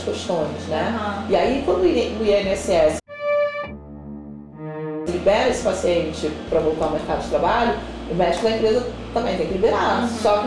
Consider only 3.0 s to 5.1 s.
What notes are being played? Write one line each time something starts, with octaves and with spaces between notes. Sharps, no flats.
D5
D2
D#3